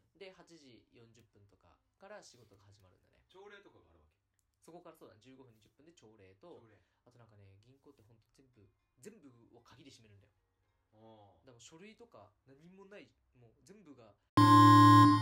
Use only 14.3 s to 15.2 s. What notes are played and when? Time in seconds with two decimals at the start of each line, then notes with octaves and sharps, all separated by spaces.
14.37 A2 D4 C6